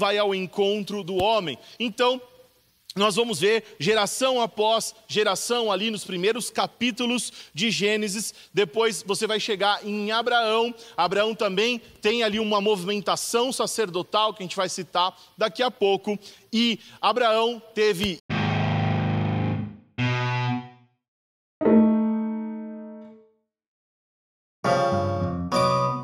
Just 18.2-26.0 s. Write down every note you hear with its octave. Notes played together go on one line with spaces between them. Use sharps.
D#2 G#2
B2
A3 D#4
C#3 F3 G3
G2
F2
C2 F#3 B3 D#5 D6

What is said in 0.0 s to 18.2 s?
vai ao encontro do homem. Então, nós vamos ver geração após geração ali nos primeiros capítulos de Gênesis. Depois você vai chegar em Abraão. Abraão também tem ali uma movimentação sacerdotal que a gente vai citar daqui a pouco. E Abraão teve